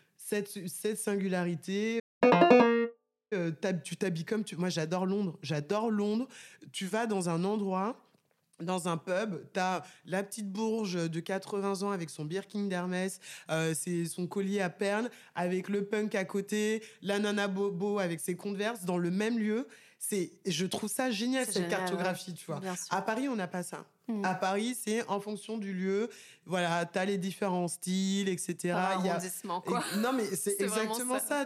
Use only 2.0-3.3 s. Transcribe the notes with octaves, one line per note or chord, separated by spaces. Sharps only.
B3
F3
F4
B3
A#3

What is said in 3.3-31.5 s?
Euh, tu t'habilles comme tu. Moi, j'adore Londres. J'adore Londres. Tu vas dans un endroit dans un pub, t'as la petite bourge de 80 ans avec son Birkin d'Hermès, euh, son collier à perles, avec le punk à côté, la nana bobo avec ses converses dans le même lieu. C'est, je trouve ça génial cette cartographie, tu vois. À Paris, on n'a pas ça. Mm. À Paris, c'est en fonction du lieu. Voilà, t'as les différents styles, etc. Il y a... quoi. Non, mais c'est exactement ça.